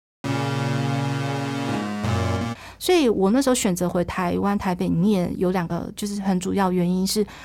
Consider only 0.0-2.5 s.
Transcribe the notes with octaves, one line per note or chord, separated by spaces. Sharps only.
A#2 C#3
G#2
F#2 A#2
A#2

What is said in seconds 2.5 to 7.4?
所以我那时候选择回台湾台北念，有两个就是很主要原因是，